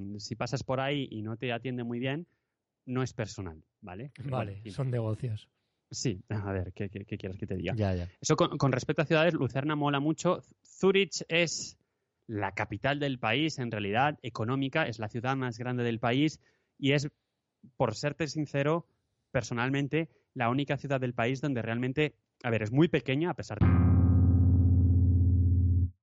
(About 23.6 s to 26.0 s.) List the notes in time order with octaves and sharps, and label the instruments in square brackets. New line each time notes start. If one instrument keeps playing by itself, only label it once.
[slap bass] F2 G#2 B2